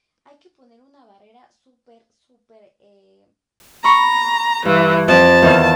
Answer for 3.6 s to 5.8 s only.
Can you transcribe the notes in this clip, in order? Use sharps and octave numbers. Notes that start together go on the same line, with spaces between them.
A#5 B5 C#6
G2 E3
F2 A5
E2 D#3 F5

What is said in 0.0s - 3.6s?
hay que poner una barrera súper, súper eh,